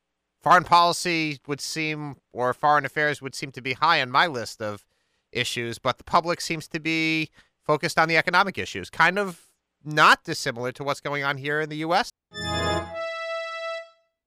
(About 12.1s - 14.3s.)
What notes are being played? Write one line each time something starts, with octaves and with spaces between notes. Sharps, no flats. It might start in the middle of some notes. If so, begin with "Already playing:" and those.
F2 A#2 E3 G#3 G#4 A6
E5